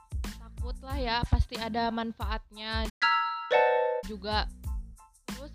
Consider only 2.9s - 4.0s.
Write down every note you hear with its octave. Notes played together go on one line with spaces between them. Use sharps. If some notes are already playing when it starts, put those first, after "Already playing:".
A#5 E6 F6 G#6 B6
B4 C5 D5 D#5 F#5 A5